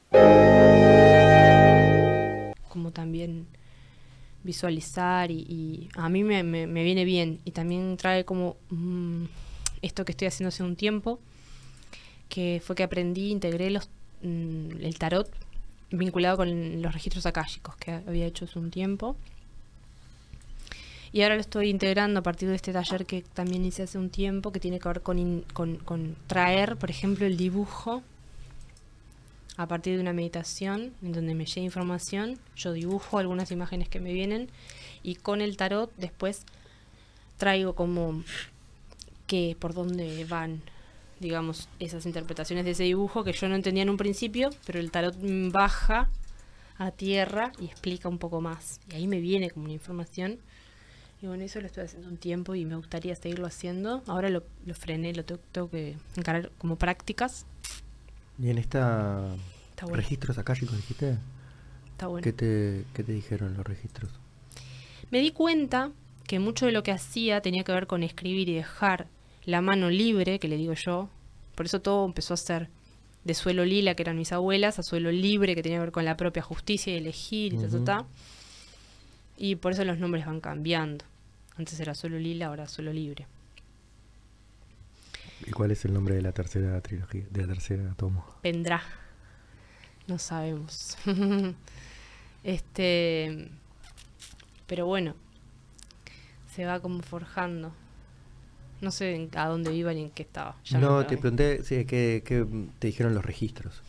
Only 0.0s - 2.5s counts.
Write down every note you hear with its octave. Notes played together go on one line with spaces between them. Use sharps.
G#1 G#4 A4 C5 D#5 G5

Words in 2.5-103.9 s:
como también visualizar. Y, a mí me, me- viene bien. Y también trae como mm, esto que estoy haciendo hace un tiempo, que fue que aprendí, integré los, mm, el tarot vinculado con los registros akáshicos que había hecho hace un tiempo. Y ahora lo estoy integrando a partir de este taller que también hice hace un tiempo, que tiene que ver con, con traer, por ejemplo, el dibujo a partir de una meditación en donde me llega información, yo dibujo algunas imágenes que me vienen y con el tarot después traigo como que por dónde van, digamos, esas interpretaciones de ese dibujo que yo no entendía en un principio, pero el tarot baja a tierra y explica un poco más. Y ahí me viene como una información. Y bueno, eso lo estoy haciendo un tiempo y me gustaría seguirlo haciendo. Ahora lo, lo frené, lo tengo, tengo que encarar como prácticas. Y en esta... Bueno. ¿Registros akáshicos dijiste? Está bueno. ¿Qué te, ¿Qué te dijeron los registros? Me di cuenta que mucho de lo que hacía tenía que ver con escribir y dejar la mano libre, que le digo yo. Por eso todo empezó a ser de suelo lila, que eran mis abuelas, a suelo libre, que tenía que ver con la propia justicia y elegir y ta, ta, ta. Y por eso los nombres van cambiando. Antes era suelo lila, ahora suelo libre. ¿Y cuál es el nombre de la tercera trilogía, de la tercera tomo? Vendrá. No sabemos. este. Pero bueno. Se va como forjando. No sé a dónde iba ni en qué estaba. Ya no, te pregunté sí, ¿qué, qué te dijeron los registros.